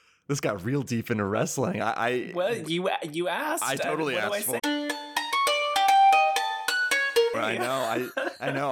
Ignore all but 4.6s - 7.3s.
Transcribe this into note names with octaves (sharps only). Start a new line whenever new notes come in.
D4
A5
A#5
C#6
D5
G4
G5
D#5
A5
F#6
C#5
A#4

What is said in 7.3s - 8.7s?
I know. I I know.